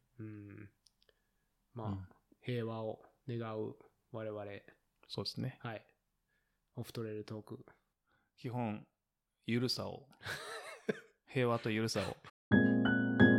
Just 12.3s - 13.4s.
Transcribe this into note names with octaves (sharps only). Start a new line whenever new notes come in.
A#2 G#3 C4 G#6
F#6
A#2 G#3 C4 G#6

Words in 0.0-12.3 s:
うん。まあ、うん平和を願う我々、そうですね。はい。オフトレールトーク。基本、ゆるさを、平和とゆるさを。